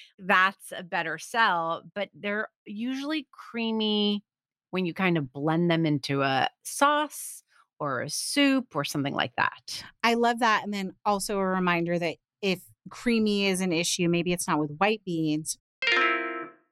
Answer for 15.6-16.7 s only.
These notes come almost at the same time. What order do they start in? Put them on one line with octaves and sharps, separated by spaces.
C5 A#4 F4 C4 E4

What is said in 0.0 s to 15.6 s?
that's a better sell. But they're usually creamy when you kind of blend them into a sauce or a soup or something like that. I love that. And then also a reminder that if creamy is an issue, maybe it's not with white beans,